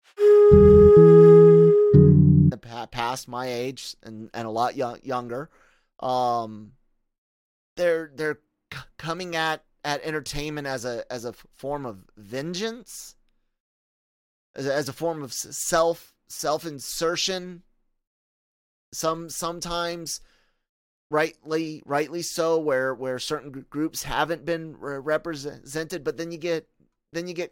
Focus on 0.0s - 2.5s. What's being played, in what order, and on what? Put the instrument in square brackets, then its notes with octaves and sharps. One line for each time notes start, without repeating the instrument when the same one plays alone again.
[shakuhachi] G#4
[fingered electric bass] F1 D#2 G3
E3
F2 D3 F#3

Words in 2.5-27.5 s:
the past, my age and, and a lot young, younger, um, they're they're coming at at entertainment as a as a form of vengeance, as a, as a form of self self insertion. Some sometimes rightly rightly so where where certain groups haven't been represented but then you get then you get